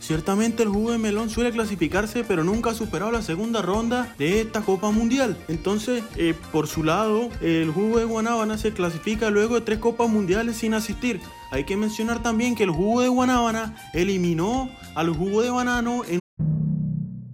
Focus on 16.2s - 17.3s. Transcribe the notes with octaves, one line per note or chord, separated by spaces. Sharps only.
B2 D#3 F#3 A3